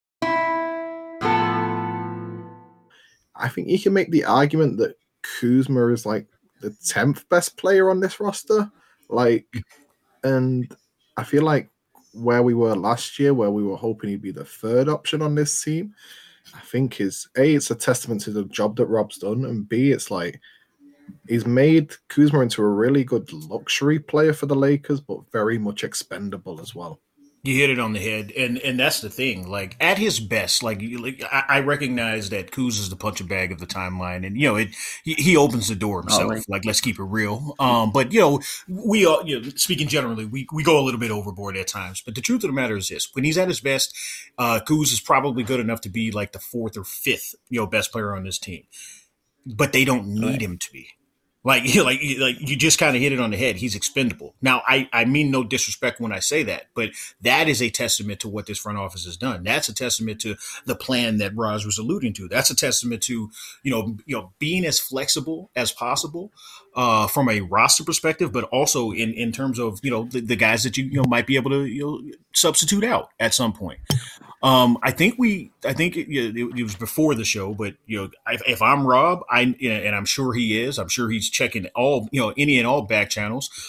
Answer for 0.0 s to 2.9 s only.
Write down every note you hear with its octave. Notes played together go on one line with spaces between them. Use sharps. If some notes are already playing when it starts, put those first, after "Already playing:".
E4
A2 F3 B3 A4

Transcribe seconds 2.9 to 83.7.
I think you can make the argument that Kuzma is like the 10th best player on this roster. Like, and I feel like where we were last year, where we were hoping he'd be the third option on this team, I think is A, it's a testament to the job that Rob's done, and B, it's like he's made Kuzma into a really good luxury player for the Lakers, but very much expendable as well. You hit it on the head, and and that's the thing. Like at his best, like, like I, I recognize that Kuz is the punching bag of the timeline, and you know it. He, he opens the door himself. Oh, like let's keep it real. Um, but you know we are you know speaking generally, we we go a little bit overboard at times. But the truth of the matter is this: when he's at his best, uh, Kuz is probably good enough to be like the fourth or fifth you know best player on this team. But they don't need right. him to be. Like, like, like you just kind of hit it on the head. He's expendable. Now, I, I mean no disrespect when I say that, but that is a testament to what this front office has done. That's a testament to the plan that Raj was alluding to. That's a testament to, you know, you know, being as flexible as possible, uh, from a roster perspective, but also in, in terms of, you know, the, the guys that you, you know, might be able to, you know, substitute out at some point. Um, I think we, I think it, it, it, was before the show, but you know, if, if I'm Rob, I and I'm sure he is, I'm sure he's checking all, you know, any and all back channels.